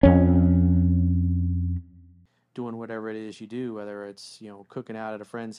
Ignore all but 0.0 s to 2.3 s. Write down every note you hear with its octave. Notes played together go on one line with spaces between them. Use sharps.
F2 C#4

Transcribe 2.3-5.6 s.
doing whatever it is you do, whether it's, you know, cooking out at a friend's